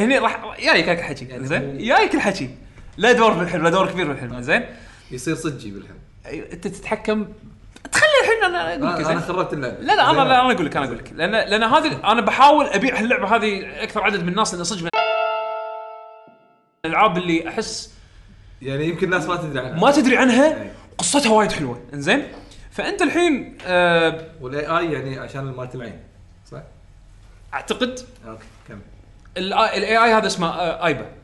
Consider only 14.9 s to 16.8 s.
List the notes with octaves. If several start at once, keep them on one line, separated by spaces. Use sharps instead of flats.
A4 E5 F5